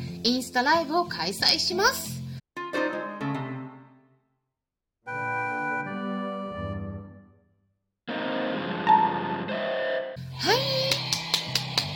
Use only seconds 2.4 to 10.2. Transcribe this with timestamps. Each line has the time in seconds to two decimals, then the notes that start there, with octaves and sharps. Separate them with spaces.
2.56 F4
2.73 D#4 F4 F#4 C5 D5
2.93 G#3
3.21 C#3 A3
3.35 C3
5.07 A#2 D3 B4 G5
5.86 G3 B3 D5
6.49 E2 G2
8.09 A#3 C4 D#4
8.55 G2 F3 G#3
8.87 A5 A#5
9.49 C5 D#5 E5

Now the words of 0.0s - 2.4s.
インスタライブを開催します。